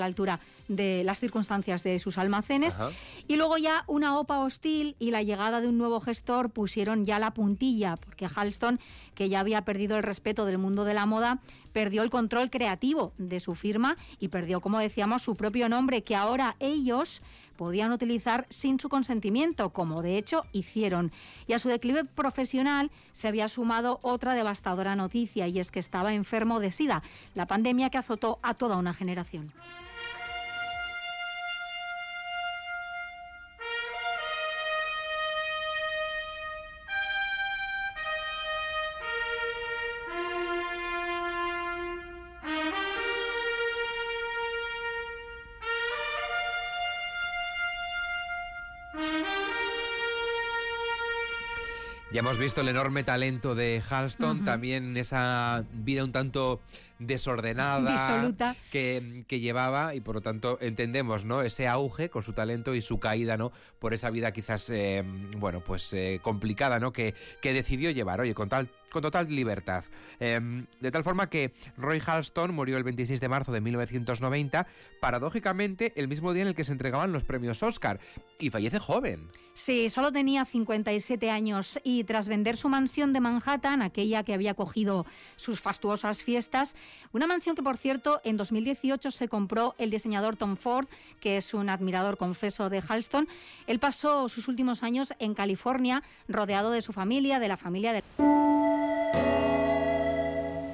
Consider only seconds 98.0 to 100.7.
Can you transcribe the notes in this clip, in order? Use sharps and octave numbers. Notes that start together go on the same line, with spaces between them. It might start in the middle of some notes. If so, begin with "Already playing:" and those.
D4 E5
E2 C#4